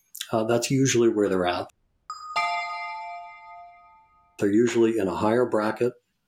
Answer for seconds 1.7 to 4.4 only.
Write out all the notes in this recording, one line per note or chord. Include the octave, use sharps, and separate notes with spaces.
D#6
F5 A5 D#6 C7 D7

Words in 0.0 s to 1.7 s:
uh, that's usually where they're at.